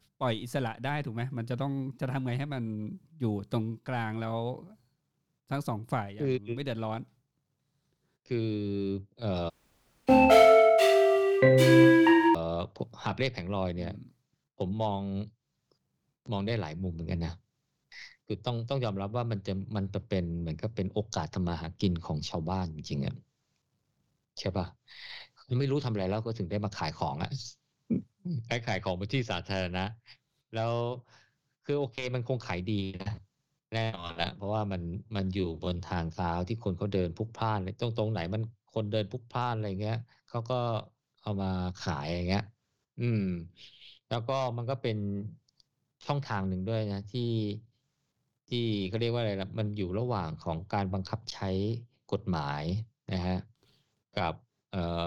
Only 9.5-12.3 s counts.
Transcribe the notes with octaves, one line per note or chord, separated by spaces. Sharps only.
D2 C4 A5
A4 E5 F5
G4
C3 C5 B6
E4
A#5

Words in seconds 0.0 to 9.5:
ปล่อยอิสระได้ถูกไหมมันจะต้องจะทำไงให้มันอยู่ตรงกลางแล้วทั้งสองฝ่ายไม่เดือดร้อนคือเอ่